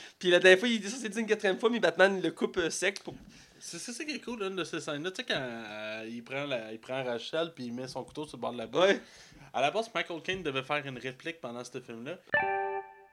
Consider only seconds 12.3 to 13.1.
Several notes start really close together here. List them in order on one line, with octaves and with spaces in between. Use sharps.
D5 A5 G5 G4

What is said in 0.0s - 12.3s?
Puis la dernière fois, il dit ça, c'est dit une quatrième fois, mais Batman le coupe euh, sec. Pour... C'est ça qui est cool, une de ces scènes-là. Tu sais, quand euh, il, prend la, il prend Rachel puis il met son couteau sur le bord de la bouche. Ouais. À la base, Michael Caine devait faire une réplique pendant ce film-là.